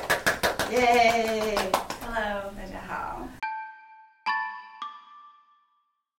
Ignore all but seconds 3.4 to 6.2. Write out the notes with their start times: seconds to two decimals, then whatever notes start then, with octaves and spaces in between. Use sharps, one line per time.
3.43 A5 G6
4.26 A5 B5 C#6 A6
4.82 D6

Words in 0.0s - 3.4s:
耶，Hello，大家好。